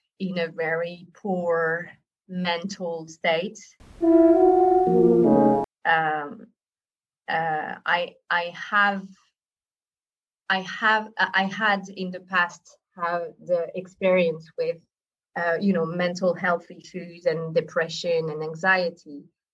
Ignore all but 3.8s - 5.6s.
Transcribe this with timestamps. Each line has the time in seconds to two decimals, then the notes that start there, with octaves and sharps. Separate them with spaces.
4.02 E4 F4
4.34 F#4
4.87 F3 A#3
5.24 C#3 A3 D#4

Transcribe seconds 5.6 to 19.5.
Um, uh, I I have I have I had in the past had the experience with uh, you know mental health issues and depression and anxiety.